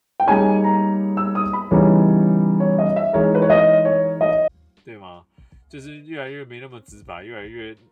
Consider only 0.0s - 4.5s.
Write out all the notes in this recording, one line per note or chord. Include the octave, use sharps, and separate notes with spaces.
G5
G3 A#3 D#4 G#4 C#5 G#5
A#5
E6
D#6
B5
C#3 E3 G3 B3 D#4 C#5
C#5
D#5
E5
E3 G#3 D#4 A#4 C#5
B4
C#5
D#5
C#5
D#5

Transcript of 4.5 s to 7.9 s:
对吗？就是越来越没那么直白，越来越